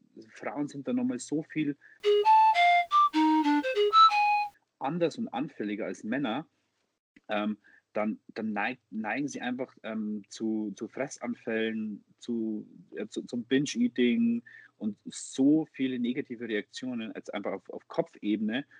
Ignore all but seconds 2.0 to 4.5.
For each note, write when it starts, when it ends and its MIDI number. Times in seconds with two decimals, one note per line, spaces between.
2.04 2.21 68
2.24 2.52 81
2.54 2.79 77
2.91 3.05 86
3.13 3.43 63
3.43 3.58 62
3.63 3.71 72
3.75 3.88 68
3.91 4.08 88
4.09 4.42 80